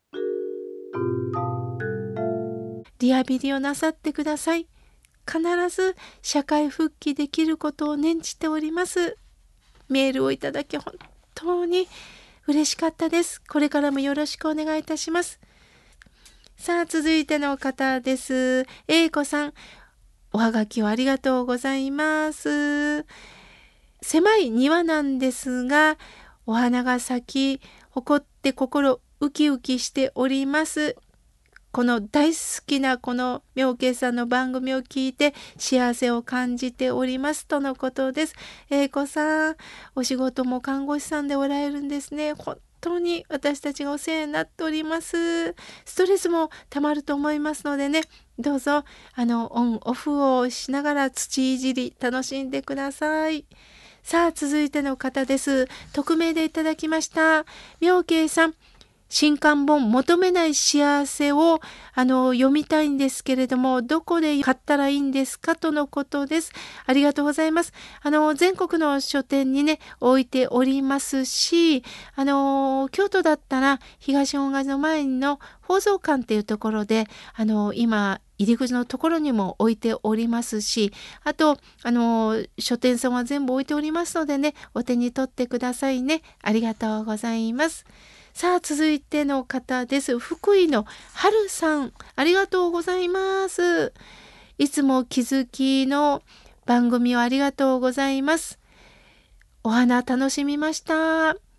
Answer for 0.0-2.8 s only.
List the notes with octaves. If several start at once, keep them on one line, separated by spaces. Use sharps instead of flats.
D4 F#4 G#4 A#4
G#2 B2 C4 E4 F4 G4
G#2 B2 F5 A5 D#6
G3 A4 F#6 G#6
A3 F4 A4 E5 F5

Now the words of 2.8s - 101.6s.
リハビリをなさってください。必ず社会復帰できることを念じております。メールをいただき本当に嬉しかったです。これからもよろしくお願いいたします。さあ、続いての方です。英子さん、おはがきをありがとうございます。狭い庭なんですが、お花が咲き、誇って心ウキウキしております。この大好きなこの妙慶さんの番組を聞いて幸せを感じておりますとのことです。英子さん、お仕事も看護師さんでおられるんですね。本当に私たちがお世話になっております。ストレスもたまると思いますのでね、どうぞあのオンオフをしながら土いじり楽しんでください。さあ、続いての方です。匿名でいただきました。妙慶さん。新刊本求めない幸せをあの読みたいんですけれども、どこで買ったらいいんですかとのことです。ありがとうございます。あの、全国の書店にね、置いておりますし、あの、京都だったら東本願の前の放送館っていうところで、あの、今、入り口のところにも置いておりますし、あと、あの、書店さんは全部置いておりますのでね、お手に取ってくださいね。ありがとうございます。さあ、続いての方です。福井の春さん、ありがとうございます。いつも気づきの番組をありがとうございます。お花楽しみました。